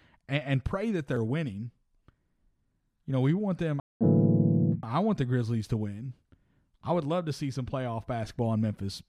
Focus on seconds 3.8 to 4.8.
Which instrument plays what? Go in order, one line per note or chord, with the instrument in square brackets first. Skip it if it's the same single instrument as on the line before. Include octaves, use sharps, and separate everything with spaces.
[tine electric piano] A2 D3 E3 F#3 A3 A#3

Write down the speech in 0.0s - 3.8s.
and, and pray that they're winning. You know, we want them.